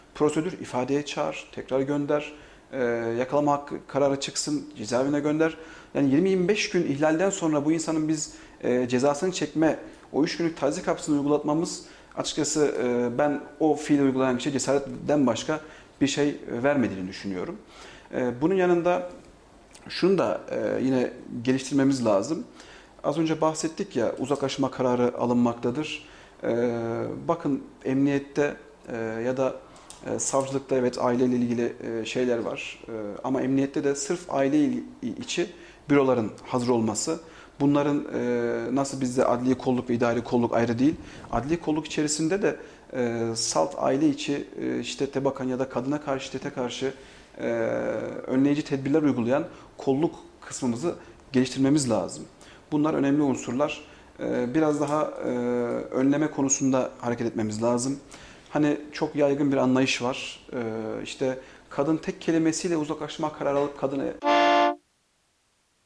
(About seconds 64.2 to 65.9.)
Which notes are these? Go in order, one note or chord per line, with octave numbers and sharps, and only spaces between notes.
D4 F4